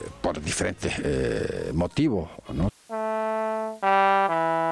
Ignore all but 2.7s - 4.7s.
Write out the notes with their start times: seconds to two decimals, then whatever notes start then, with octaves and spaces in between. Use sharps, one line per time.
2.91 A3
3.83 G3
4.29 E3